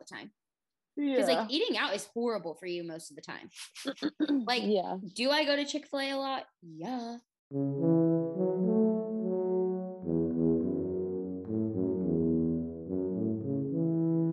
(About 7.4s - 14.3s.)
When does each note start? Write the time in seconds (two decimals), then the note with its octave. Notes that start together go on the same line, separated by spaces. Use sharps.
7.52 C#3
7.79 E3
8.36 F#3
8.64 A3
9.21 F#3
10.05 E2
10.34 E2
10.61 F#2
11.47 A2
11.74 F#2
12.02 E2
12.87 F#2
13.15 A2
13.43 C#3
13.71 E3